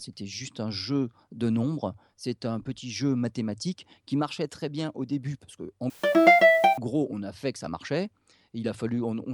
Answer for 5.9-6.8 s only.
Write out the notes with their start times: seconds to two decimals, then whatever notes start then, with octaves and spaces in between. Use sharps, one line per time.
6.03 D5
6.15 E4
6.27 F5
6.41 E5
6.64 G5